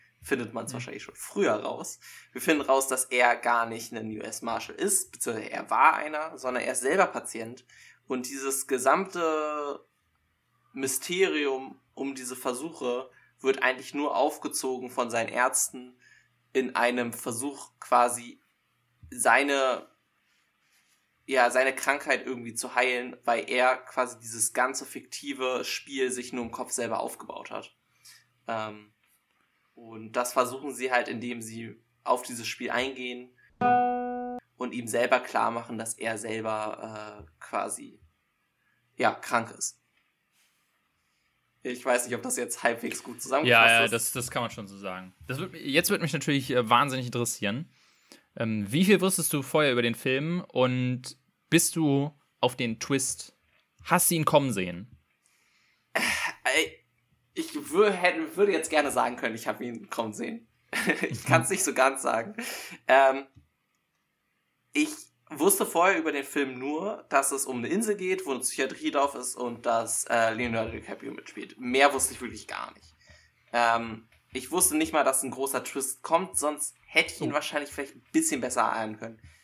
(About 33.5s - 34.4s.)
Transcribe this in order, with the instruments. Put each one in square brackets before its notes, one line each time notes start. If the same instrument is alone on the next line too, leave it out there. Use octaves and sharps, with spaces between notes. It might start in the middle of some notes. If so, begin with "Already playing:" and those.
[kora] B3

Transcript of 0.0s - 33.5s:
findet man es mhm. wahrscheinlich schon früher raus. Wir finden raus, dass er gar nicht ein US Marshal ist, beziehungsweise er war einer, sondern er ist selber Patient. Und dieses gesamte Mysterium um diese Versuche wird eigentlich nur aufgezogen von seinen Ärzten in einem Versuch quasi seine ja, seine Krankheit irgendwie zu heilen, weil er quasi dieses ganze fiktive Spiel sich nur im Kopf selber aufgebaut hat. Ähm, und das versuchen sie halt, indem sie auf dieses Spiel eingehen